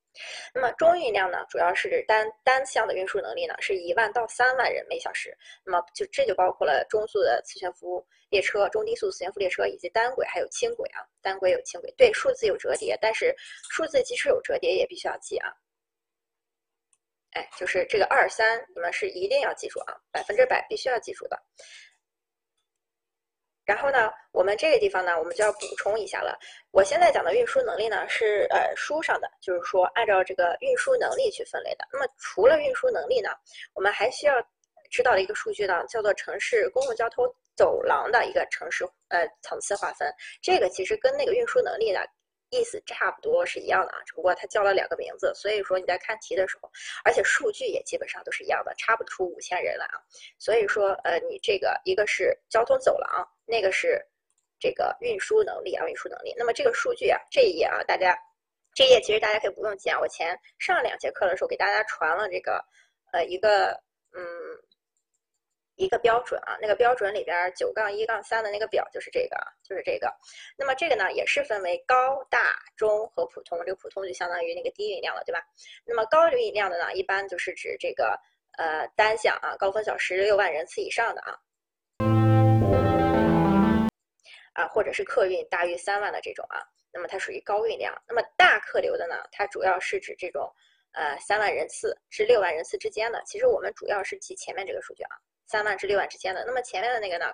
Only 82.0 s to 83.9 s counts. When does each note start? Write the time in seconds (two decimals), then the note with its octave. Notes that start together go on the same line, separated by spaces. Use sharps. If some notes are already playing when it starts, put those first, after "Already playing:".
Already playing: A2 C4
82.61 G2
82.72 E2 C4
82.85 C4
82.99 C4
83.14 A3
83.27 E3
83.45 G3
83.63 A3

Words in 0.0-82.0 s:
那么中运量呢，主要是单单向的运输能力呢，是一万到三万人每小时。那么就这就包括了中速的磁悬浮列车、中低速磁悬浮列车以及单轨还有轻轨啊。单轨有轻轨，对，数字有折叠，但是数字即使有折叠也必须要记啊。哎，就是这个二三，你们是一定要记住啊，百分之百必须要记住的。然后呢，我们这个地方呢，我们就要补充一下了。我现在讲的运输能力呢，是呃书上的，就是说按照这个运输能力去分类的。那么除了运输能力呢，我们还需要知道的一个数据呢，叫做城市公共交通走廊的一个城市呃层次划分。这个其实跟那个运输能力呢。意思差不多是一样的啊，只不过它叫了两个名字，所以说你在看题的时候，而且数据也基本上都是一样的，差不出五千人来啊。所以说，呃，你这个一个是交通走廊，那个是这个运输能力啊，运输能力。那么这个数据啊，这一页啊，大家这一页其实大家可以不用记啊，我前上两节课的时候给大家传了这个，呃，一个嗯。一个标准啊，那个标准里边九杠一杠三的那个表就是这个，就是这个。那么这个呢，也是分为高、大、中和普通。这个普通就相当于那个低运量了，对吧？那么高流运量的呢，一般就是指这个呃单向啊，高峰小时六万人次以上的啊，